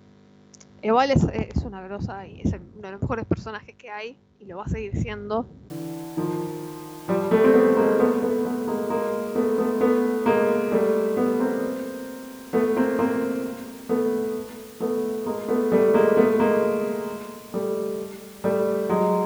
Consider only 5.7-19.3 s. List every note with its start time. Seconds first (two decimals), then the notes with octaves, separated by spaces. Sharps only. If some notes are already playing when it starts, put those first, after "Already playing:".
Already playing: D3 E3
6.17 D#3 F3
7.08 F3 G3
7.31 G3 A3
7.44 C4
7.54 A3 B3
7.77 G#3 A#3
7.99 A3 B3
8.22 A3 B3
8.45 A3 B3
8.67 G#3 A#3
8.90 G#3 A#3
9.35 A3 B3
9.58 A3 B3
9.81 A3 B3
10.26 G#3 A#3
10.72 G3 A3
11.17 A3 B3
11.40 A#3 C4
12.53 A3 B3
12.76 A#3 C4
12.99 A#3 C4
13.89 A3 B3
14.80 A3 B3
15.26 G#3 A#3
15.48 A3 B3
15.72 G3 A3
15.94 G#3 A#3
16.17 A3 B3
16.40 G#3 A#3
17.54 G3 A3
18.44 G3 A3
18.89 F#3 G#3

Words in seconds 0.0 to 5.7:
Igual es, es una grosa y es uno de los mejores personajes que hay y lo va a seguir siendo,